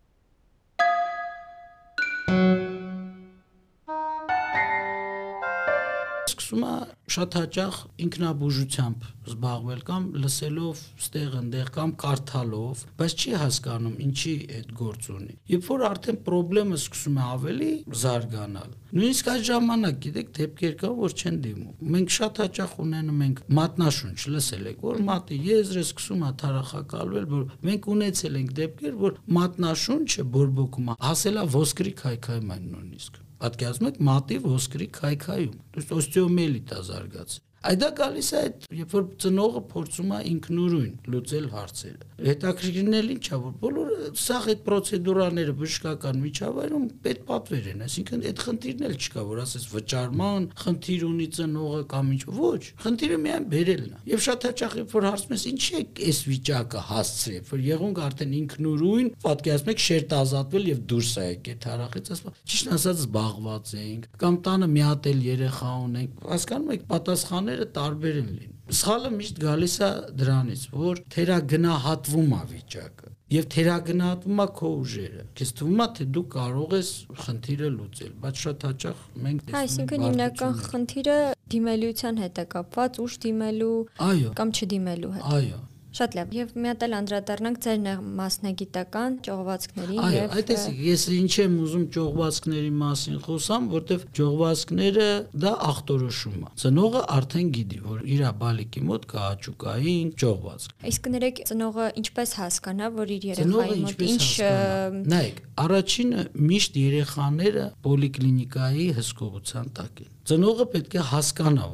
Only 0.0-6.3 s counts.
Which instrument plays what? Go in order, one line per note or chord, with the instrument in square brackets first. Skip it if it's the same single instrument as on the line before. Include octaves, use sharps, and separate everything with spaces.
[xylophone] F5 D#6 G#6
F#6 D7
[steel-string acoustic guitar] F#3
[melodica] D#4
[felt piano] F#5 [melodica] A5
[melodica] G3 [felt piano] A5 A#6 C7
[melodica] C5 F5
[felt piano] D5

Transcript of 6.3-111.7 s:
սկսում է շատ հաճախ ինքնաբուժությամբ զբաղվել կամ լսելով ստեղ ընդեղ կամ կարդալով, բայց չի հասկանում ինչի այդ գործ ունի։ Երբ որ արդեն խնդրեմը սկսում է ավելի զարգանալ, նույնիսկ այդ ժամանակ գիտեք դեպքեր կա, որ չեն դիմում։ Մենք շատ հաճախ ունենում ենք ինչ լսել եք, որ մատը եզրը սկսում է թարախակալվել, որ մենք ունեցել ենք դեպքեր, որ մատնաշունչը բորբոքում է, հասելա ոսկրի քայքայման նույնիսկ։ Պատկերացնու եք մատի ոսկրի քայքայում։ Դուք օստեոմիելիտ է զարգացել։ Այդա գալիս է այդ, երբ որ ծնողը փորձում է ինքնուրույն լուծել հարցերը։ Հետաքրքիրն էլ ինչա, որ բոլորը սաղ այդ պրոցեդուրաները բժշկական միջավայրում պետք պատվեր են, այսինքն այդ խնդիրն էլ չկա, որ ասես վճարման խնդիր ունի ծնողը կամ ինչ, ոչ, խնդիրը միայն բերելն է։ Եվ շատ հաճախ երբ որ հարցում ես ինչի է այս վիճակը հասցրել, որ եղունգ արդեն ինքնուրույն, պատկերացնում եք շերտ ազատվել եւ դուրս է եկել թարախից, ասում, ճիշտ ասած զբաղված էինք, կամ տանը մի հատ էլ երեխա ունենք, հասկանում եք, պատասխանը բաները տարբեր են լինում։ Սխալը միշտ գալիս է դրանից, որ թերագնահատվում է վիճակը եւ թերագնահատվում է քո ուժերը։ Քեզ թվում է թե դու կարող ես խնդիրը լուծել, բայց շատ հաճախ մենք տեսնում ենք Այսինքն հիմնական խնդիրը դիմելիության հետ է կապված, ուշ դիմելու կամ չդիմելու հետ։ Այո, Շատ լավ։ Եւ մի հատ էլ անդրադառնանք ձեր մասնագիտական ճողվածքներին եւ Այո, այդտեսիկ ես ինչ եմ ուզում ճողվածքների մասին խոսամ, որտեվ ճողվածքները դա ախտորոշում է։ Ծնողը արդեն գիտի, որ իր բալիկի մոտ կա աճուկային ճողվածք։ Իսկ ներեք ծնողը ինչպես հասկանա, որ իր երեխայի մոտ ինչ Նայեք, առաջինը միշտ երեխաները պոլիկլինիկայի հսկողության տակ են։ Ծնողը պետք է հասկանա,